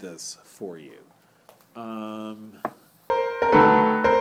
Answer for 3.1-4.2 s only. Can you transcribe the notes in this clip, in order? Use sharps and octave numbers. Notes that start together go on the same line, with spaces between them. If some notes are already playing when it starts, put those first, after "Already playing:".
Already playing: A#4 C5
A#4
D#3 F#3 A3 A4 B4
A#4 C5